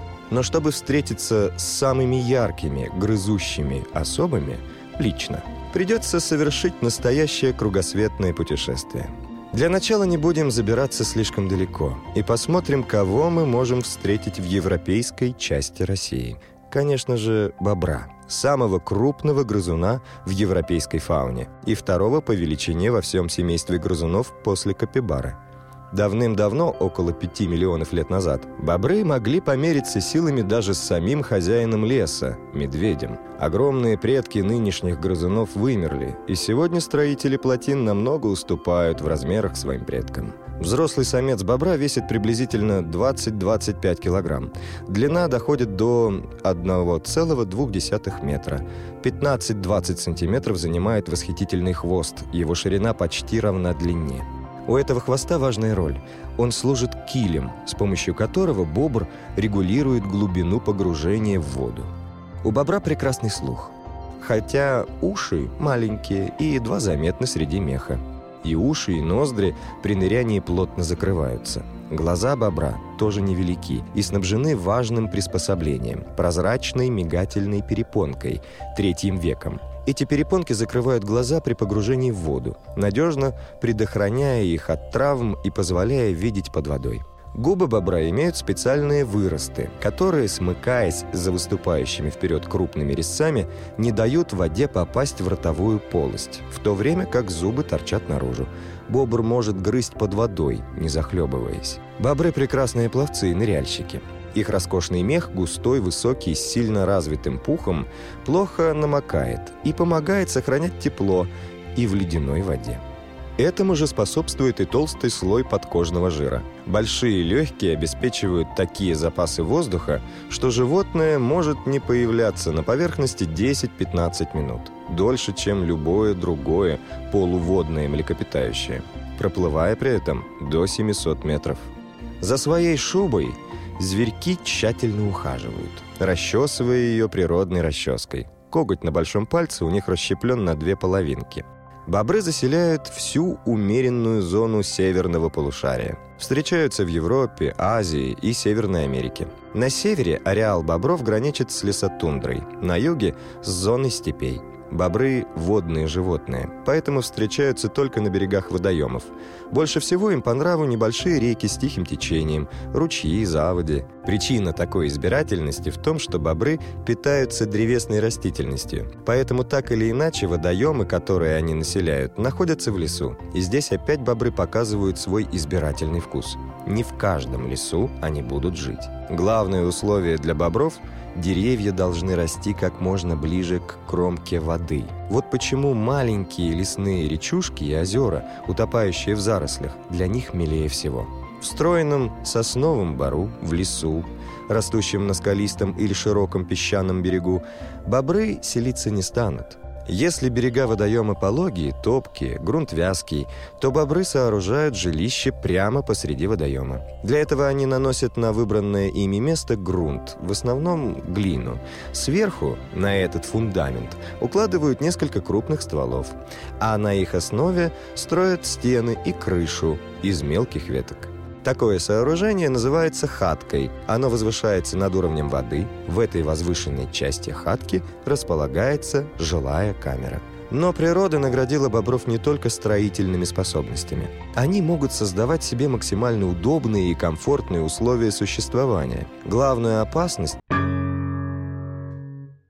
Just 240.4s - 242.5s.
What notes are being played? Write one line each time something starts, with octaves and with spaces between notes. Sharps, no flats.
F#2 C#3 D6 G#6